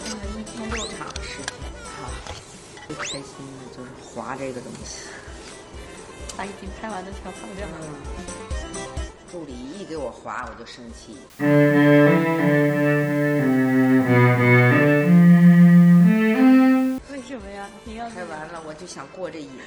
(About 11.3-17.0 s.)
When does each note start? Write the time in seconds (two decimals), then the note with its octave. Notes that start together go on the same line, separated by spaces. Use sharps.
11.40 D3
11.73 D3
12.06 E3
12.39 D3
12.73 D3
13.06 D3
13.39 C3
14.05 B2
14.38 B2
14.71 D3
15.04 F3
16.03 A3
16.36 C4